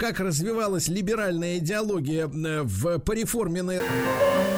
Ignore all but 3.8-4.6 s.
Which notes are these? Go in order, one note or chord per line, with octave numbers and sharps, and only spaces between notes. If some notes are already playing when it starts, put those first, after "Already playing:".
Already playing: F2 A#4
C3
G#1 C5
F#2 C#5
G3 D5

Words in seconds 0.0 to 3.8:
как развивалась либеральная идеология э, в пореформенной